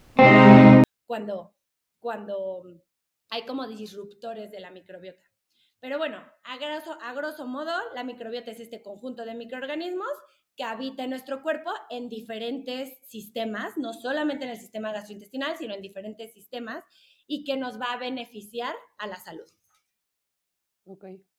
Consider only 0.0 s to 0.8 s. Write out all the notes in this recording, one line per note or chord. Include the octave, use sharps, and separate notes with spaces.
C3 G#3 C4 D#4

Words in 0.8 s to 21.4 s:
cuando, cuando hay como disruptores de la microbiota. Pero bueno, a grosso, a grosso modo, la microbiota es este conjunto de microorganismos que habita en nuestro cuerpo en diferentes sistemas, no solamente en el sistema gastrointestinal, sino en diferentes sistemas, y que nos va a beneficiar a la salud. Ok,